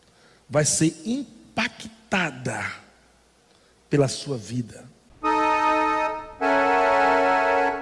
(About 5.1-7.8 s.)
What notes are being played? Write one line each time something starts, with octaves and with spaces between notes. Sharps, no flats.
D#4 A4 D#5 D#6
C#4 A4 A#4 E5 F#5 G#5